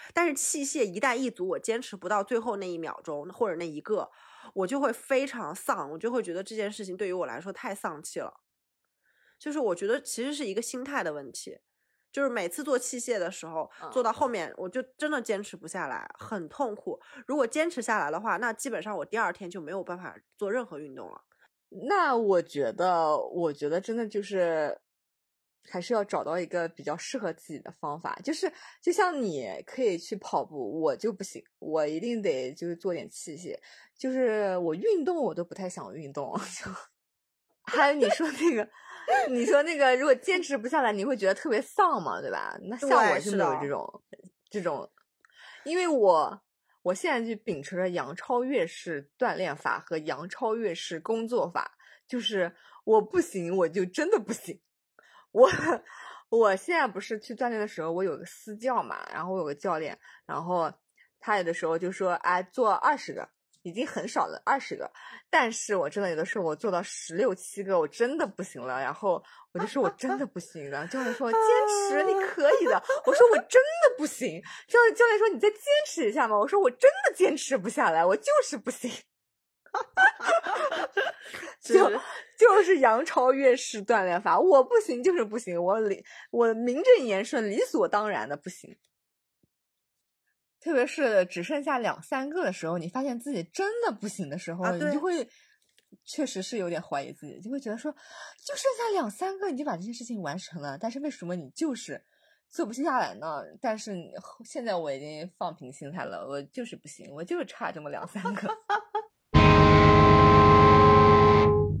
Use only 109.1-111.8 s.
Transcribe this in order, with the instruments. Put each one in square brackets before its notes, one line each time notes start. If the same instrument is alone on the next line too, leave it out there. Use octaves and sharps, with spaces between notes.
[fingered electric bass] G1 D#2 [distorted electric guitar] A2 D#4 [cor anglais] C4 [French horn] G#4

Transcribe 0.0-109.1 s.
但是器械一旦一组，我坚持不到最后那一秒钟或者那一个，我就会非常丧，我就会觉得这件事情对于我来说太丧气了。就是我觉得其实是一个心态的问题，就是每次做器械的时候，嗯做到后面我就真的坚持不下来，很痛苦。如果坚持下来的话，那基本上我第二天就没有办法做任何运动了。那我觉得，我觉得真的就是，还是要找到一个比较适合自己的方法。就是，就像你可以去跑步，我就不行，我一定得就是做点器械。就是我运动，我都不太想运动。就还有你说那个，你说那个，如果坚持不下来，你会觉得特别丧嘛，对吧？那像我是没有这种这种，因为我我现在就秉持着杨超越式锻炼法和杨超越式工作法，就是我不行，我就真的不行。我我现在不是去锻炼的时候，我有个私教嘛，然后我有个教练，然后他有的时候就说，哎，做二十个。已经很少了，二十个，但是我真的有的时候我做到十六七个，我真的不行了，然后我就说我真的不行了，教练说坚持你可以的，我说我真的不行，教教练说你再坚持一下嘛，我说我真的坚持不下来，我就是不行，哈哈哈哈哈就就是杨超越式锻炼法，我不行就是不行，我理我名正言顺、理所当然的不行。特别是只剩下两三个的时候，你发现自己真的不行的时候，啊你就会确实是有点怀疑自己，就会觉得说，就剩下两三个，你就把这件事情完成了，但是为什么你就是做不下来呢？但是你现在我已经放平心态了，我就是不行，我就是差这么两三个。